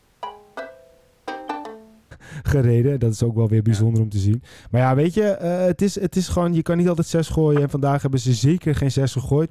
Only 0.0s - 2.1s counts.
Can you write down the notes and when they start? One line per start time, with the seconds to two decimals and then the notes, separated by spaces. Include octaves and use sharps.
0.23 G#3 G5 B5
0.57 B4 C5 E5
1.28 C4 D#4 G4
1.49 D4 G5 A5
1.65 A3